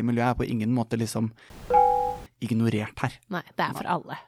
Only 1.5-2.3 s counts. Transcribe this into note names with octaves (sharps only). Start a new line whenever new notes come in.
B4 G5 G#5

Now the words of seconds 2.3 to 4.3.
ignorert her. Nei, det er for alle.